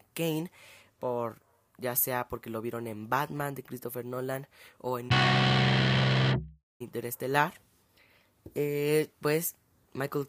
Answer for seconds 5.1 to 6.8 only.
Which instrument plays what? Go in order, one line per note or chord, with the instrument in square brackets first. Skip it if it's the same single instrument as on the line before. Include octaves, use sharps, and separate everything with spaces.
[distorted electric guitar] C2 F#4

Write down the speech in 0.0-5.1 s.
Caine, por ya sea porque lo vieron en Batman de Christopher Nolan o en